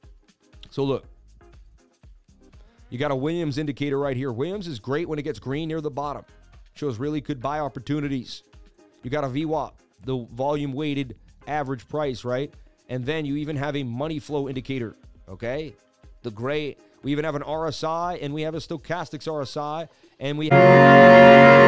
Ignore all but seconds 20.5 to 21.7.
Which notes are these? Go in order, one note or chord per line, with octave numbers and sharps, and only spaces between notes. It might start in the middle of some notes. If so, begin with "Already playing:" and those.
Already playing: C#3 F#3 A#3 F4